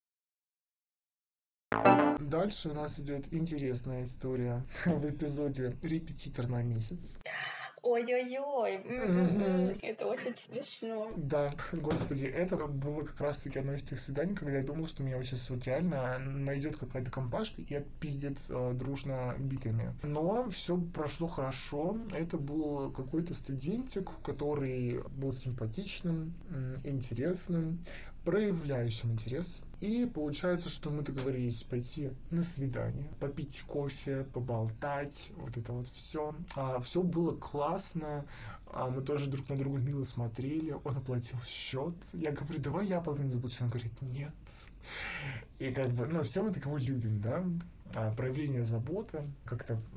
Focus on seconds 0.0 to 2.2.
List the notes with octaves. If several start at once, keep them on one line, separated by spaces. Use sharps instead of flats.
A1
B1 G3 D4 E6
F2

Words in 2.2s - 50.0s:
Дальше у нас идет интересная история в эпизоде «Репетитор на месяц». Ой-ой-ой, это очень смешно. Да, господи, это было как раз-таки одно из тех свиданий, когда я думал, что меня вот сейчас вот реально найдет какая-то компашка и пиздец э, дружно битыми. Но все прошло хорошо. Это был какой-то студентик, который был симпатичным, интересным, проявляющим интерес. И получается, что мы договорились пойти на свидание, попить кофе, поболтать, вот это вот все. А, все было классно, а, мы тоже друг на друга мило смотрели, он оплатил счет. Я говорю, давай я половину заплачу. Он говорит, нет. И как бы, ну, все мы такого любим, да? А, проявление заботы, как-то,